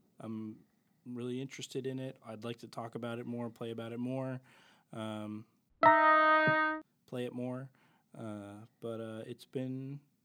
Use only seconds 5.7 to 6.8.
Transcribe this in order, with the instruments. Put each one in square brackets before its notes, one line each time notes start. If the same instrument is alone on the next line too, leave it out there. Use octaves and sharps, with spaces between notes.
[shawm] D#4 [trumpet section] D#5 [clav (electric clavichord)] E5 A#5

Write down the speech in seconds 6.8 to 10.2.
play it more. Uh, but uh, it's been